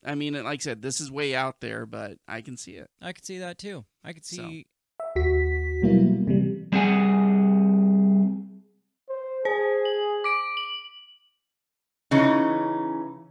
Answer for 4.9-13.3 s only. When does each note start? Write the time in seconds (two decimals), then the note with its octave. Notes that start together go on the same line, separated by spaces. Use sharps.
5.00 E5
5.16 D#2 F#4 B6
5.82 B2 F#3 G3 A#3 B3 E4
6.27 C3 E3 G3
6.72 G3 C4 G#4 F#5 G#5
9.09 C5
9.45 G#4 C5
9.85 F#7
10.24 D6 D7
10.57 F#7
12.11 C#3 E3 C#4 D#4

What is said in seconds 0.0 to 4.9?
I mean, like I said, this is way out there, but I can see it. I could see that too. I could So. see